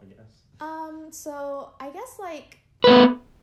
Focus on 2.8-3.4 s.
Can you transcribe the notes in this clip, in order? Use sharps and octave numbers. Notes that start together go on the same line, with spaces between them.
A3 B3 B4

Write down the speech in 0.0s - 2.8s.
I guess. Um. So I guess like